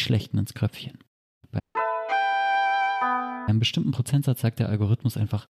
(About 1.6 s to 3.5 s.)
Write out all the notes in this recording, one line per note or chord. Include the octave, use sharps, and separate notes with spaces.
A4 B4 E5
G5
B3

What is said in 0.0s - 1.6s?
Schlechten ins Kröpfchen. Bei